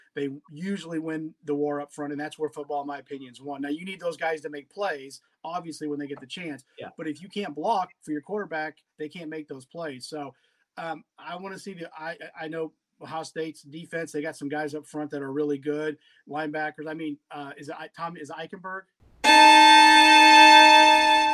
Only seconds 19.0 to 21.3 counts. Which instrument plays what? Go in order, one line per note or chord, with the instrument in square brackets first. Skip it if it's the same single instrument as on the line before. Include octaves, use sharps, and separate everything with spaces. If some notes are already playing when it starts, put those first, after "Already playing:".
[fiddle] D#4 A5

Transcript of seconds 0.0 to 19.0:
They usually win the war up front, and that's where football, in my opinion, is won. Now, you need those guys to make plays, obviously, when they get the chance. Yeah. But if you can't block for your quarterback, they can't make those plays. So um, I want to see the. I I know Ohio State's defense. They got some guys up front that are really good. Linebackers. I mean, uh, is it Tommy Eichenberg?